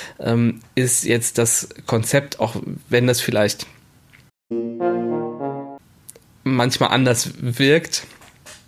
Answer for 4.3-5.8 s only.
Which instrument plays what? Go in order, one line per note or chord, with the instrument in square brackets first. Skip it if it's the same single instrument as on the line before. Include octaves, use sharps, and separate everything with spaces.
[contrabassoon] A#2
[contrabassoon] A#2 [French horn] F3
[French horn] D#3
C#3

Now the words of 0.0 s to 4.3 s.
ähm, ist jetzt das Konzept, auch wenn das vielleicht